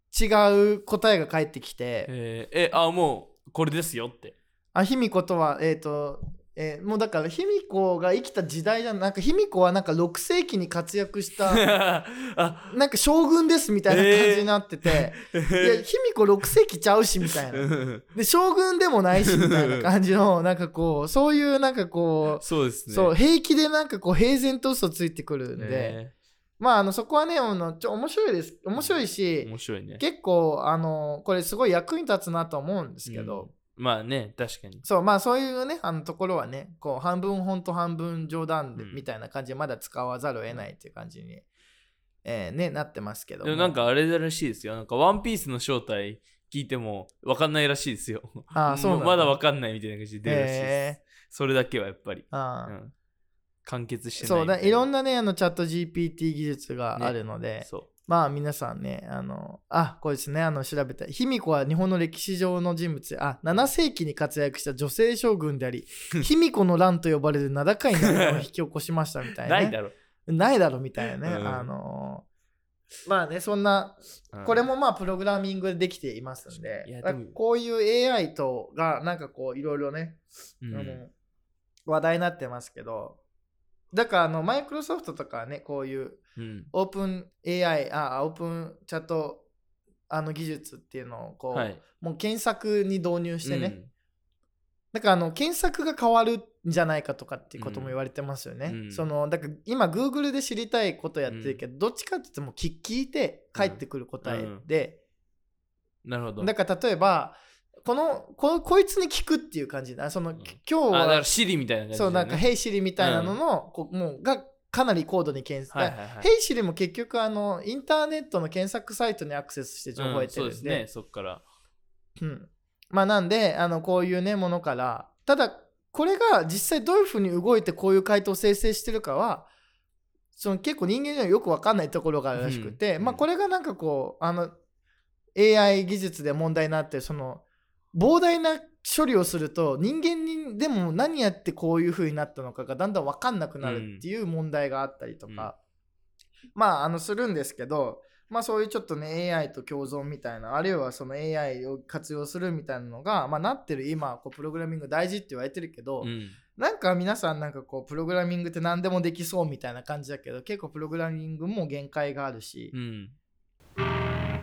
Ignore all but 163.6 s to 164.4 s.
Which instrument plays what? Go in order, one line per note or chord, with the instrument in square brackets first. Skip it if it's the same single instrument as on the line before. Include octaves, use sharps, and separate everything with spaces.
[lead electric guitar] B1 E2 [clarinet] G4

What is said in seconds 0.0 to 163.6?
違う答えが返ってきてえー、え、あ、もう、これですよって。あ卑弥呼とはえっ、と えーもうだから卑弥呼が生きた時代じゃなんか卑弥呼はなんか6世紀に活躍した あ、なんか将軍ですみたいな感じになってて、いや卑弥呼6世紀ちゃうしみたいな。う んで将軍でもないしみたいな感じの なんかこうそういうなんかこうそうですね。そう平気でなんかこう平然と嘘ついてくるんで、ねまああのそこはねあのちょ面白いです。面白いし、面白いね。結構あのこれすごい役に立つなと思うんですけど、うんまあね、確かに。そうまあそういうねあのところはねこう半分本当半分冗談でうんみたいな感じでまだ使わざるを得ないっていう感じに、えーね、なってますけどでもなんかあれらしいですよ。なんかワンピースの正体聞いても分かんないらしいですよ。あー そうなんだもまだ分かんないみたいな感じで出るらしいです。えそれだけはやっぱり。ーあ 完結してないそうだいろんななねあのチャット GPT 技術があるので、そまあ皆さんね、あの、あ、これですね、あの調べた。卑弥呼は日本の歴史上の人物で、あ、7世紀に活躍した女性将軍であり、卑弥呼の乱と呼ばれる名高い名前を引き起こしましたみたう。いな、ね。ないだろ。ないだろみたいなね。うんあのまあね、そんな、うんこれもまあプログラミングでできていますんでいや、でもこういう AI とがなんかこういろいろね、うんあの話題になってますけど、だからあのマイクロソフトとかはね、こういううん。オープン AI、あ、オープンチャット あの技術っていうのをこう、はい。もう検索に導入してね、うん。だからあの検索が変わるんじゃないかとかっていうことも言われてますよね。うん。そのだから今 Google で知りたいことやってるけど、どっちかって言っても聞聞いて返ってくる答えで、なるほど。だから例えばこのここいつに聞くっていう感じだその、ん。今日あだからはシリみたいな感じね。そうなんか「ヘイシリ」みたいなのの、こうもうがかなり高度に検索、はいはいはい。ヘイシリも結局あのインターネットの検索サイトにアクセスして情報を得てるんで,、うんそうですねそっから。うん。まあなんであのこういうねものから。ただこれが実際どういうふうに動いてこういう回答を生成してるかはその結構人間にはよく分かんないところがあるらしくて、うんまあこれがなんかこうあの AI 技術で問題になってその 膨大な処理をすると人間にでも何やってこういう風になったのかがだんだん分かんなくなるっていう問題があったりとか、まああのするんですけどまあそういうちょっとね AI と共存みたいなあるいはその AI を活用するみたいなのが、まあ、なってる今こうプログラミング大事って言われてるけど、うん。なんか皆さんなんかこうプログラミングって何でもできそうみたいな感じだけど結構プログラミングも限界があるし、っうん。